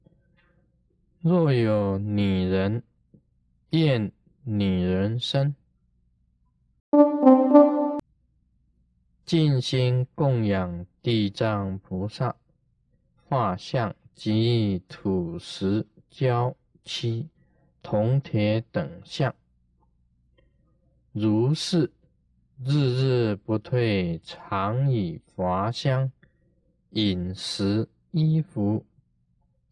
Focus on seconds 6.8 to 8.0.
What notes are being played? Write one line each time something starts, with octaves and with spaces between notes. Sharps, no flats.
D4
C4
D4